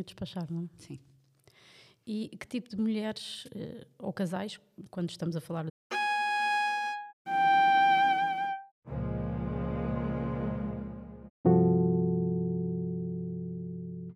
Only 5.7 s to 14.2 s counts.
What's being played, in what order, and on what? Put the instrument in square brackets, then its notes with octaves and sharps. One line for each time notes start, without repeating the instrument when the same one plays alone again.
[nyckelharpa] G#5
[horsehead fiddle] G5
[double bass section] C#2 A#2 F3 G#3
[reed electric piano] G2 C3 F3 F#4 A4